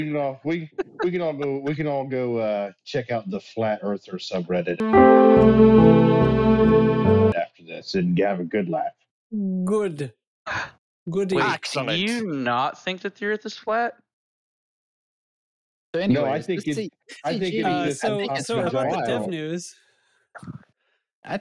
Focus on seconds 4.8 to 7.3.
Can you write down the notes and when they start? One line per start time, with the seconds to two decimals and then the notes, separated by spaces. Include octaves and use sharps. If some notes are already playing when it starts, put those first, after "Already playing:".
Already playing: A3
4.93 C4 G4
5.36 C2
5.78 C3 E3
6.20 C2
6.63 C3 E3
7.05 G2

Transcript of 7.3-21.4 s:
after this and have a good laugh. Good. Good. Wait, Excellent. do you not think that the Earth is flat? So anyways, No, I think let's it- see- I think it Uh, is- so, I think so how about the dev news? I